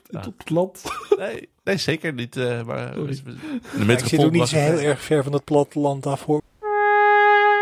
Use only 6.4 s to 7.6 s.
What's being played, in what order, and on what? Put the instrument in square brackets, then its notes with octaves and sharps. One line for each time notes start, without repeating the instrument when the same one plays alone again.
[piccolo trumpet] G#4